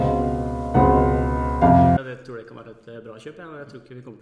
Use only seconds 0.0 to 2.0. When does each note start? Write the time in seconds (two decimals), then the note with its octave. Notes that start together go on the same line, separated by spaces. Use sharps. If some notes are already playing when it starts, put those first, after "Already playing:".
Already playing: C#2 B2 G#3 C4 F5
0.74 C#2 B2 G#3 C4 F#5
1.61 F2 C3 F3 F5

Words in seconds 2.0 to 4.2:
jeg tror det kan være et eh, bra kjøp. Ja. Jeg tror ikke vi kommer